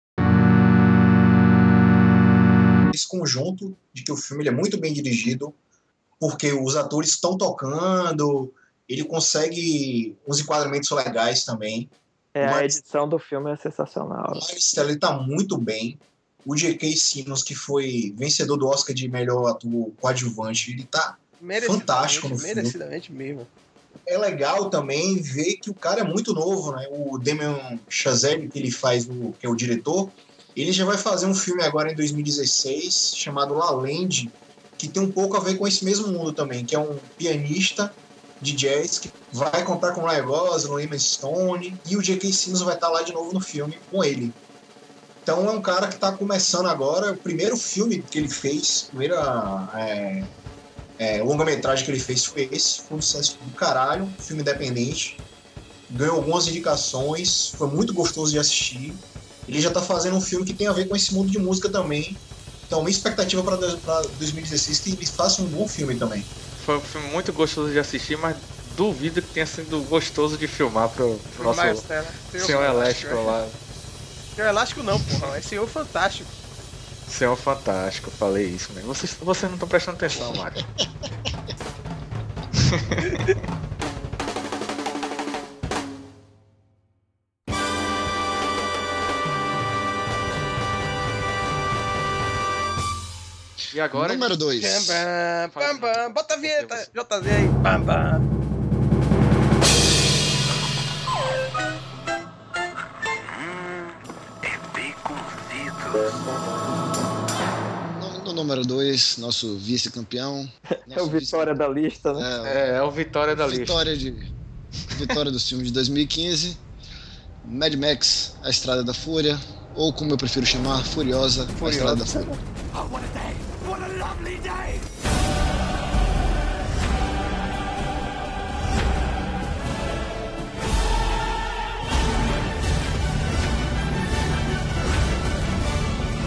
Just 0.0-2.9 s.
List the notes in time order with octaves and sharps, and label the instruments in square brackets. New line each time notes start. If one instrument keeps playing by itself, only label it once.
[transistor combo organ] F#2 A#2 D3 F#3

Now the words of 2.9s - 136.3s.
esse conjunto de que o filme ele é muito bem dirigido, porque os atores estão tocando, ele consegue uns enquadramentos legais também. É, a Mas- edição do filme é sensacional. O Teller tá muito bem. O J.K. Simmons, que foi vencedor do Oscar de melhor ator coadjuvante, ele tá. Fantástico no filme. Merecidamente mesmo. É legal também ver que o cara é muito novo, né? O Damien Chazelle, que ele faz, o, que é o diretor, ele já vai fazer um filme agora em 2016 chamado La Land, que tem um pouco a ver com esse mesmo mundo também, que é um pianista de jazz que vai contar com o Ryan Gosling, Emma Stone, e o J.K. Simmons vai estar lá de novo no filme com ele. Então é um cara que está começando agora, o primeiro filme que ele fez, primeira é, é, longa-metragem que ele fez foi esse, foi um sucesso do caralho, filme independente, ganhou algumas indicações, foi muito gostoso de assistir. Ele já está fazendo um filme que tem a ver com esse mundo de música também. Então, minha expectativa para 2016 é que ele faça um bom filme também. Foi um filme muito gostoso de assistir, mas duvido que tenha sido gostoso de filmar pro, pro nosso Teller. senhor elétrico lá. Senhor Elástico não, porra. É senhor fantástico. Senhor Fantástico, eu falei isso, mesmo. Vocês, vocês não estão prestando atenção, Mário. E agora. Número 2. Bam, bam, Faz bam, uma- bam. Bota a vinheta, JZ aí. Bam, bam. No, no número 2, nosso vice-campeão. É o Vitória da lista, né? É, É, é o Vitória da lista. vitória, de, vitória dos filmes de 2015. Mad Max, A Estrada da Fúria. Ou como eu prefiro chamar, Furiosa, A Estrada da Fúria.